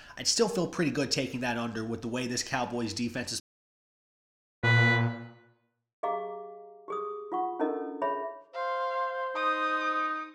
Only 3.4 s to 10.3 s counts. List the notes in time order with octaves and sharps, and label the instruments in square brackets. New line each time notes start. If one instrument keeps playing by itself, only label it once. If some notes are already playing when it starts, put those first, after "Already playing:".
[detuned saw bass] A#2 [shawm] B4
[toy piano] G4 G#4 D#5 F5 A#5 D6
G4 G#4 D#6
F4 F#5 C#6
C#4 D4 E4 A4 A#4 D#5
G#4 C#5 E5 B5
[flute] C5 [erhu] F5
[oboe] D#4 [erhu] D#6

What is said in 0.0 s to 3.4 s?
I'd still feel pretty good taking that under with the way this Cowboys defense is